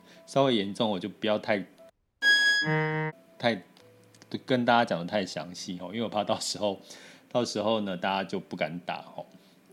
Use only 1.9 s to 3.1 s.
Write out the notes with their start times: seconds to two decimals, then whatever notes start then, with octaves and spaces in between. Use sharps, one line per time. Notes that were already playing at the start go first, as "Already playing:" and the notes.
2.23 G#6
2.62 D#3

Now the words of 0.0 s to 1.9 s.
稍微严重，我就不要太